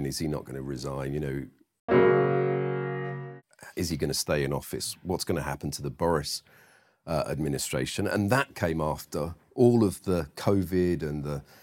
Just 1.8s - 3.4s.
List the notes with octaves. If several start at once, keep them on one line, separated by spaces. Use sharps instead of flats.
C#3 F#3 A#3